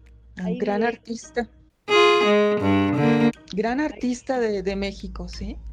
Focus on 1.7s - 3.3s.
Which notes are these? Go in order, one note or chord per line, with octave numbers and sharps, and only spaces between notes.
F4 G#4
G#3
G2 D4
D3 A#3